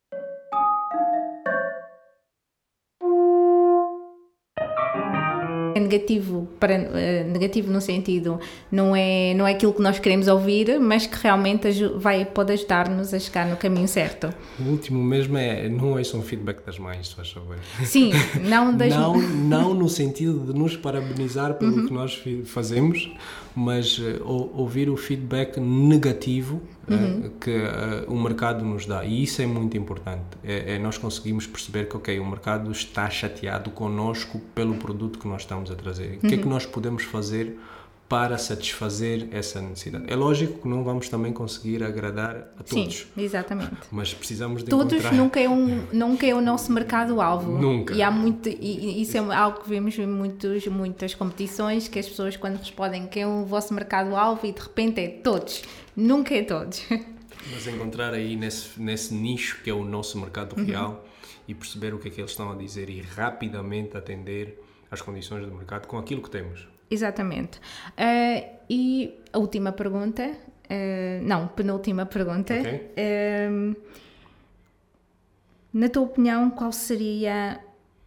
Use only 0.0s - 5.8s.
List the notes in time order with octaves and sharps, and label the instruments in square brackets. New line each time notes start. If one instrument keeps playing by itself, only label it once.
[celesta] C#5
G#5 D#6
D#4 F5
E5
C5 C#5 E5 C#6 G6 A6
[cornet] F4
[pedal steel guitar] D#5
D#5 E5 C#6 D6 E6
G3 G#3 C#4 G4
D#3 D#5 G5 A#5
F4
E3